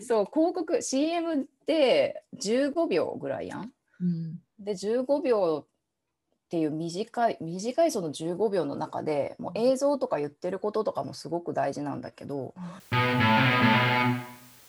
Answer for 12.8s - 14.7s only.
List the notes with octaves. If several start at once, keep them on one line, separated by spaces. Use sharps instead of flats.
B2
A2
C3
B2
A2
B2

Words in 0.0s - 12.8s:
そう広告 CM って15秒ぐらいやん？うんで15秒 っていう短い短いその15秒の中でもう映像とか言ってることとかもすごく大事なんだけど